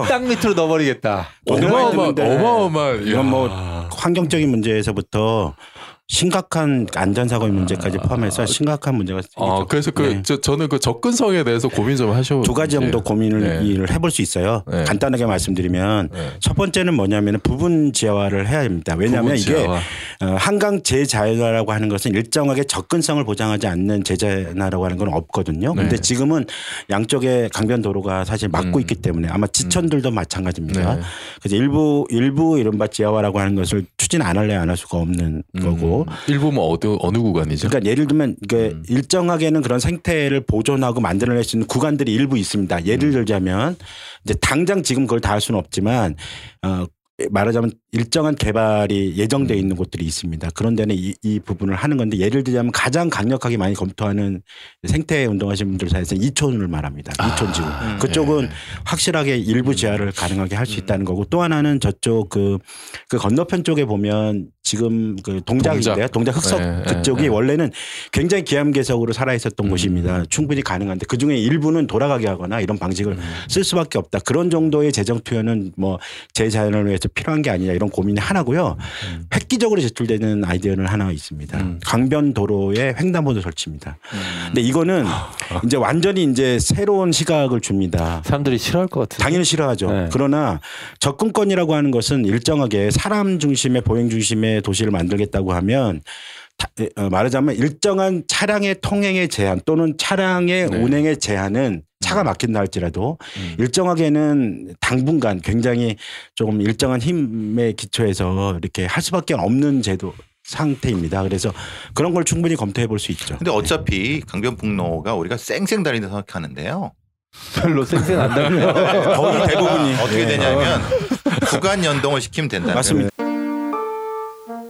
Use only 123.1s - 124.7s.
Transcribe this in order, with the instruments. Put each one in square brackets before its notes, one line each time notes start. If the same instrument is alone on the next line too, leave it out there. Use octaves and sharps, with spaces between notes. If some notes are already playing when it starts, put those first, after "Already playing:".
[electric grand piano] A#3 [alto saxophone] D4
[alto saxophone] A4 [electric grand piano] D6
[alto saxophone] A#3